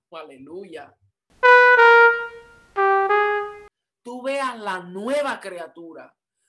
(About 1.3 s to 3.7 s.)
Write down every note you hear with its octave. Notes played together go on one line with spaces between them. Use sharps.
B4
A#4
G4
G#4